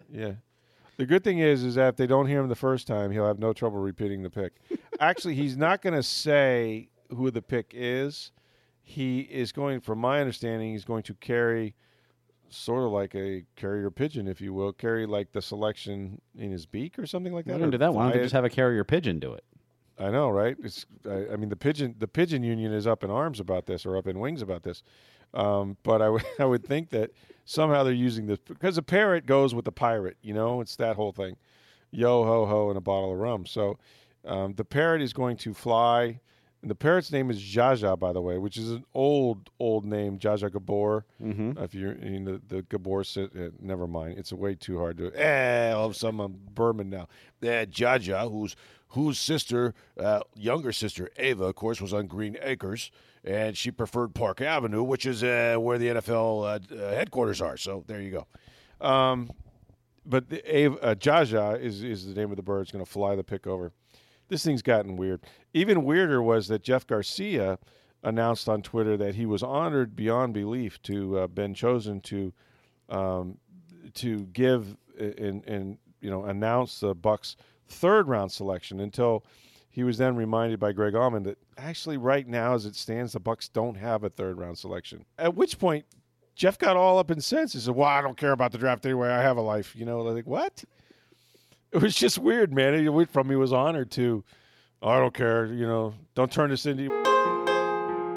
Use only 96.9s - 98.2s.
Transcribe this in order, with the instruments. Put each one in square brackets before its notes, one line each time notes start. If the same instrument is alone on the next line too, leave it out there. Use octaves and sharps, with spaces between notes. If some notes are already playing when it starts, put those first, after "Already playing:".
Already playing: [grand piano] A#3 G#4
[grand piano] G#4 [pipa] C5
[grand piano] F3
[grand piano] G#4 [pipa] C5
[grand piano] G#4
F3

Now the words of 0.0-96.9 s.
Yeah. The good thing is, is that if they don't hear him the first time, he'll have no trouble repeating the pick. Actually, he's not going to say who the pick is he is going, from my understanding, he's going to carry sort of like a carrier pigeon, if you will, carry like the selection in his beak or something like that. don't do that. Why don't they just have a carrier pigeon do it? I know, right? It's, I, I, mean, the pigeon, the pigeon union is up in arms about this, or up in wings about this. Um, but I would, I would think that somehow they're using this because a parrot goes with the pirate. You know, it's that whole thing, yo ho ho, and a bottle of rum. So um, the parrot is going to fly and the parrot's name is Zsa Zsa, by the way, which is an old, old name, Zsa Zsa Gabor. Mm-hmm. If you're in the, the Gabor, uh, never mind. It's way too hard to. Eh, all of a sudden I'm Berman now. Eh, Zsa Zsa, whose whose sister, uh, younger sister Ava, of course, was on Green Acres, and she preferred Park Avenue, which is uh, where the NFL uh, uh, headquarters are. So there you go. Um, but the, Ava, uh, Zsa Zsa is is the name of the bird. It's going to fly the pick over this thing's gotten weird. Even weirder was that Jeff Garcia announced on Twitter that he was honored beyond belief to uh, been chosen to um, to give and and you know announce the Bucs third round selection until he was then reminded by Greg Auman that actually right now as it stands the Bucs don't have a third round selection. At which point Jeff got all up in sense. He said, "Well, I don't care about the draft anyway. I have a life." You know, like what? it was just weird, man. It went from he was honored to, oh, I don't care, you know, don't turn this into.